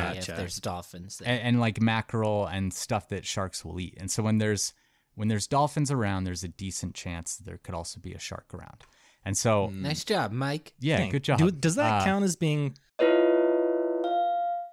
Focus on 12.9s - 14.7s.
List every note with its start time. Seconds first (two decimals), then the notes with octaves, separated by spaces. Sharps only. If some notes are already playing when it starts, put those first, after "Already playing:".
12.99 E4 F4 B4 C#5 D#5
14.04 F5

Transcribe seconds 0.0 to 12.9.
the area if there's dolphins there. and, and like mackerel and stuff that sharks will eat. And so when there's when there's dolphins around, there's a decent chance that there could also be a shark around. And so nice job, Mike. yeah, Dang. good job. Do- does that Uh, count as being?